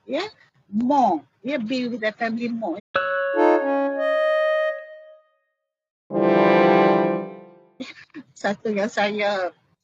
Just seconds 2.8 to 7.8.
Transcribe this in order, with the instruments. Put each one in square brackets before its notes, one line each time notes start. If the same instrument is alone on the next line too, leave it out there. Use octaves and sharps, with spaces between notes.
[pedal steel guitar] C#5 E6 F#6
[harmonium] D#4 F4 A4
C#4
D#5
[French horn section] D3 E3 F3 G3 E4 C5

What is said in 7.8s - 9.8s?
Yeah? Satu yang saya